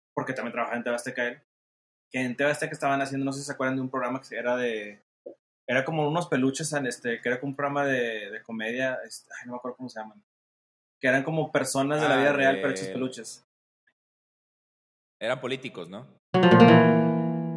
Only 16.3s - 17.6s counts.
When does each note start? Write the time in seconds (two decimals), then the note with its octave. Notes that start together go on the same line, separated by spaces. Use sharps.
16.34 F#3
16.43 F3
16.51 A#2
16.60 A#3
16.68 E3